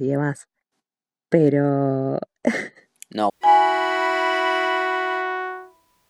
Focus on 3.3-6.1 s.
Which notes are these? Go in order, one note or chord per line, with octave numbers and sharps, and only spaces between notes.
E4 F#4 G#5 B5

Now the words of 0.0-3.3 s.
y demás. Pero, No,